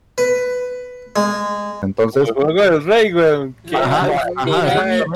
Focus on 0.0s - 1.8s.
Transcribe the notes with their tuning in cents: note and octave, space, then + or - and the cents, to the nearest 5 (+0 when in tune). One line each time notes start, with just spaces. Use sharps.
B4 +10
G#3 -15